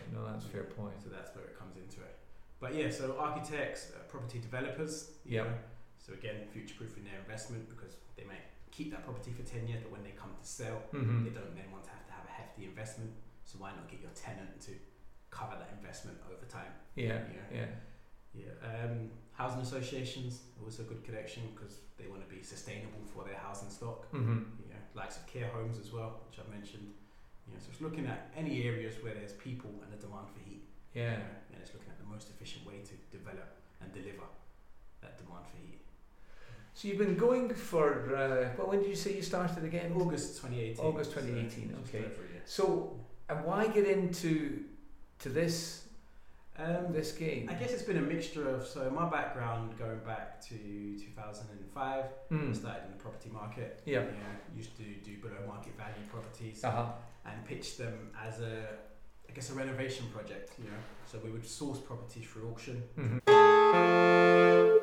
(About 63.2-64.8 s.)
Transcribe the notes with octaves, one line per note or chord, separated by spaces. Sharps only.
A3 G#4 A4
F3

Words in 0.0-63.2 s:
No, that's a fair point. So that's where it comes into it. But yeah, so architects, uh, property developers, know, so again, future proofing their investment because they may keep that property for 10 years, but when they come to sell, Mm-hmm. they don't then want to have to have a hefty investment. So why not get your tenant to cover that investment over time? Yeah. Yeah. Yeah. Yeah. Um, housing associations, also a good connection because they want to be sustainable for their housing stock. Mm-hmm. Yeah, likes of care homes as well, which I've mentioned. Yeah, so it's looking at any areas where there's people and a demand for heat. Yeah. and it's looking at the most efficient way to develop and deliver that demand for heat. So you've been going for uh, well, when did you say you started again? August 2018. August 2018, just okay. over a year. So and why get into to this? Um, this game? I guess it's been a mixture of so my background going back to 2005. I Mm. started in the property market. Yeah. You know, used to do below market value properties Uh-huh. and pitch them as a, I guess, a renovation project. You know, so we would source properties through auction Mhm.